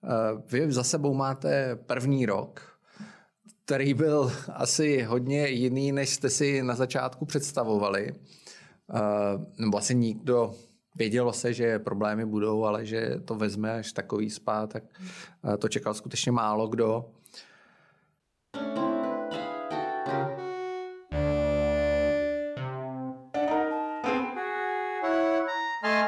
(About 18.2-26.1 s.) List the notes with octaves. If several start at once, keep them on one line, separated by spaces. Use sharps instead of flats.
A3 C#4 D4
C4 E4
B4
G#4 E5 F5 B5
F#4 A4 G5
C#3 F4 G4 A#4
F#4
D2 D4
C3
D4 F#5
D#4 A#4
A5
B3 C4 G#4
F#4 G#4
E4 C#5 F#5
A#5
A3 D#5 G#5 A5 C6 F6